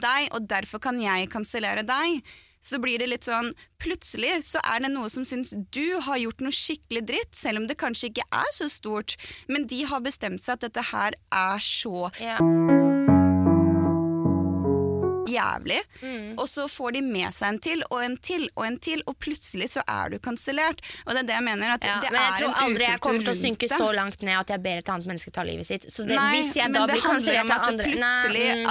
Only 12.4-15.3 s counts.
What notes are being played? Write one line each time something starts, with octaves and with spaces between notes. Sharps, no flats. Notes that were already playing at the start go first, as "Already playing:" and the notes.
Already playing: E3
C#4
F#2
E3
E3
F#2
C#3
F#4